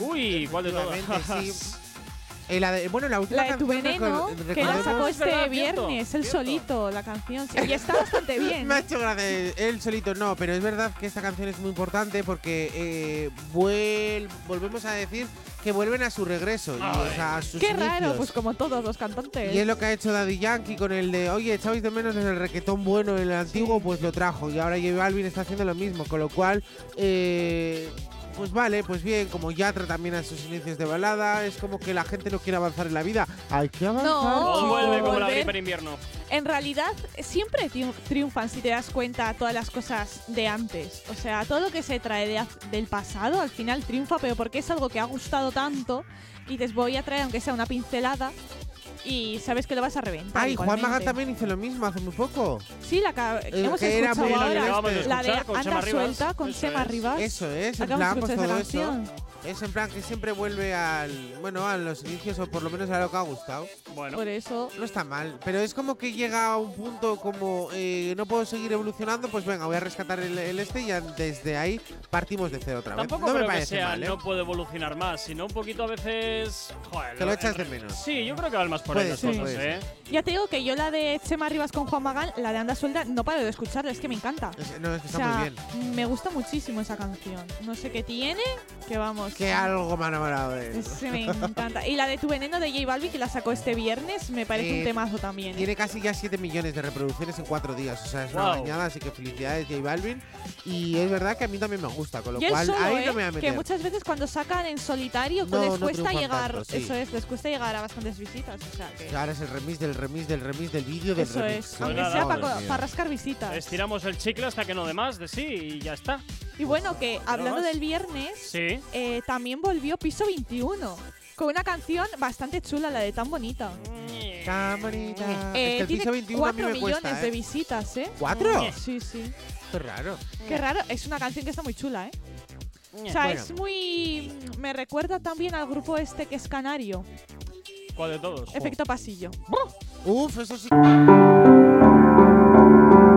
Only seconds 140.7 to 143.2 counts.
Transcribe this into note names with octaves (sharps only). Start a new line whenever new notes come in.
D3
G3
C4
D2
G3
D2
G3